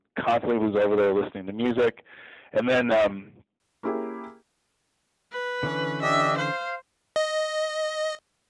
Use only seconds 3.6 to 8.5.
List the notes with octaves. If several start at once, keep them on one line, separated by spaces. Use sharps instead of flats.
A#3 C#4 E4 G4 G#4
B4
D3 E3 C#4
D4 G4 D#5 E5
C5 F5
D#5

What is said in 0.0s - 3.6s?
constantly was over there listening to music, and then um,